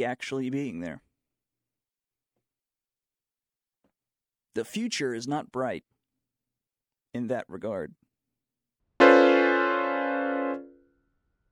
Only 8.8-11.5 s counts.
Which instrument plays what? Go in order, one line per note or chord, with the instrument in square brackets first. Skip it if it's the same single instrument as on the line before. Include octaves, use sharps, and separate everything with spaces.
[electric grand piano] C#4 F4 A4 B4 C5 D5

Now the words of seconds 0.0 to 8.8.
actually being there. The future is not bright in that regard.